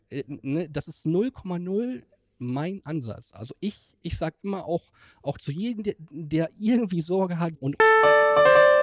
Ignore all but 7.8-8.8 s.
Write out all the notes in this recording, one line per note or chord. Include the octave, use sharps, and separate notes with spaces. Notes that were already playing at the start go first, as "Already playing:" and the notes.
Already playing: A4
D5
D5
C5
D5